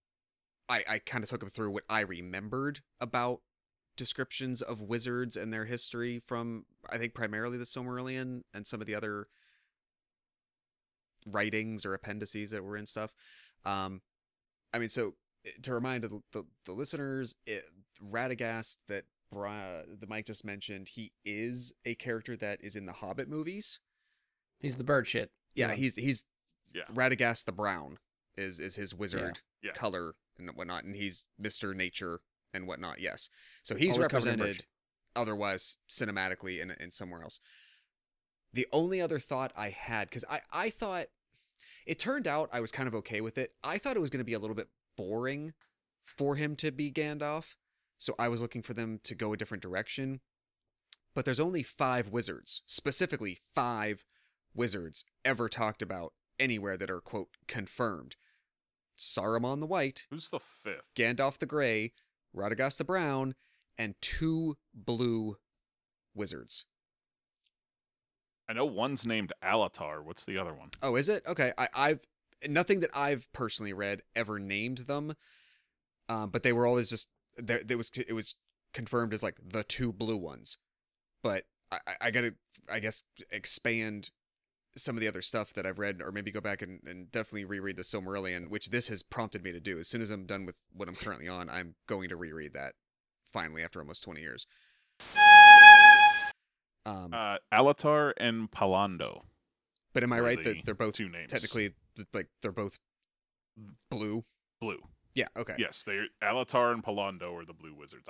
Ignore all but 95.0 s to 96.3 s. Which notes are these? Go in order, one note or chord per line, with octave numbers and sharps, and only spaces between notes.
G#5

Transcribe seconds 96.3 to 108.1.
Um, Uh, Alatar and Pallando. But am I right that they're both two names. technically like they're both blue? Blue. Yeah. Okay. Yes, they Alatar and Pallando are the blue wizards.